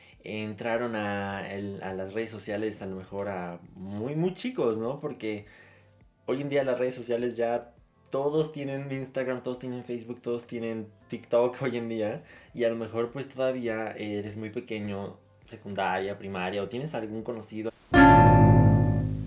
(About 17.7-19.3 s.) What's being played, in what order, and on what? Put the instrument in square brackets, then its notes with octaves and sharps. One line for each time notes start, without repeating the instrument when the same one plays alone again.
[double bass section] G#1 A#2 [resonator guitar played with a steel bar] C#4 D4 F4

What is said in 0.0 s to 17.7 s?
entraron a, el- a las redes sociales, a lo mejor a muy, muy chicos, ¿no? Porque hoy en día las redes sociales ya todos tienen Instagram, todos tienen Facebook, todos tienen TikTok hoy en día. Y a lo mejor pues todavía eres muy pequeño, secundaria, primaria, o tienes algún conocido,